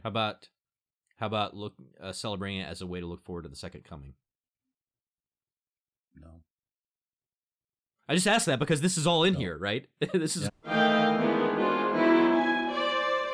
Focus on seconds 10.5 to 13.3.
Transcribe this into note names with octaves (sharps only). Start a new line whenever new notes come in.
D#3 E3 A3 D#5 F5 G5
D#3 E3 G#3 B3 D4
G#3 C4 D4 F4 F#4
E3 F#3 B3 D#4 E4
G#5
C5 D5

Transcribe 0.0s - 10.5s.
How about how about look uh, celebrating it as a way to look forward to the second coming? No. I just asked that because this is all in No. here, right? this is Yeah.